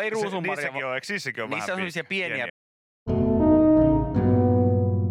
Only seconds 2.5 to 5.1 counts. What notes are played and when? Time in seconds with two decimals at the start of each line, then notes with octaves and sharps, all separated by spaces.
3.08 F#1 E2 B2 A3
3.40 D#4
3.77 A1 C#3
4.14 G2 A#2 F#3 B3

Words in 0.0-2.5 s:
ei ruusumaria. Niissäkin on, eikö sissäkin on niissä vähän on semmoisia piik- pieniä,